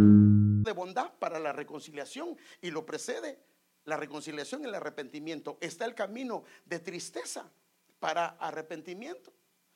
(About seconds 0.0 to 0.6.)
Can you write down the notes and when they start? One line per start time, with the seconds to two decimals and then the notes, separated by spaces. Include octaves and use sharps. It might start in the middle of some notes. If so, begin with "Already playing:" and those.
Already playing: G#2